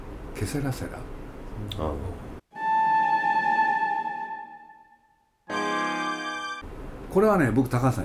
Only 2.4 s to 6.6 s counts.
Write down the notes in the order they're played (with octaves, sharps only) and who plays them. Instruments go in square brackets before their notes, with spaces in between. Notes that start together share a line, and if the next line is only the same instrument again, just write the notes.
[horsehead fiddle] G#5 A5
[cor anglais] F3 [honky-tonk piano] G#3 B3 D#4 [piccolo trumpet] G#5 [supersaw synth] D6 G6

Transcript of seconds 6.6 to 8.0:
これはね僕高橋さん。